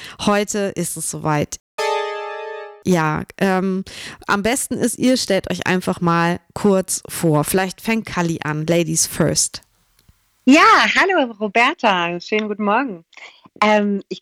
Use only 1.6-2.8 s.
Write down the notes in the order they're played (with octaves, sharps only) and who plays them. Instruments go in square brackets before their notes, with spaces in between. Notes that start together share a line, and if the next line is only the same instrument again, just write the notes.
[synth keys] G#4 A4 D5 D#5 A5 D#6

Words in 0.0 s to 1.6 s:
heute ist es soweit.